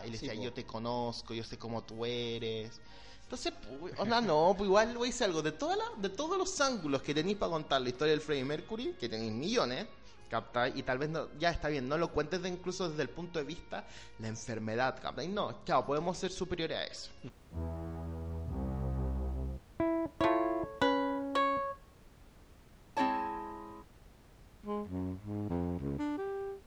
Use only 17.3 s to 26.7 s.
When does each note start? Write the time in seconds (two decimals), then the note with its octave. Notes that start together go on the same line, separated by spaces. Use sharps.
17.52 E2
18.48 C2
19.80 E4
20.21 A3 E4 F4 C#5
20.82 C#4 B4
21.35 C#5
22.97 G#3 C4 E4 C#5 A5
24.66 G#3
24.87 F#2
25.21 G#2
25.49 F2
25.79 C#2
25.99 D4
26.18 G4